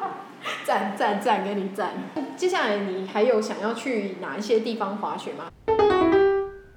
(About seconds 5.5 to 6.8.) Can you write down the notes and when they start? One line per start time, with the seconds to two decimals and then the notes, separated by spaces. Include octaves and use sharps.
5.68 A4
5.79 G#4
5.90 F#4
6.01 E4
6.12 G4